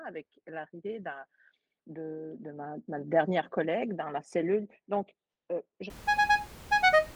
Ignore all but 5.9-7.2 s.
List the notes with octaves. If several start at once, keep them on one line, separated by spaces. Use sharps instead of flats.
G#5
G#5
G#5
G#5
F#5
D#5